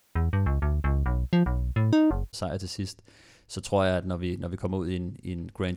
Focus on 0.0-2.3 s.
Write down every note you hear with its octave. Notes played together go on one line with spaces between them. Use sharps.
E2
G2
C#2
D2
C#2
B1
F3
B1
A2
D#4
F#1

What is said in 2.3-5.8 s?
sejr til sidst så tror jeg, at når vi, når vi kommer ud i en, i en Grand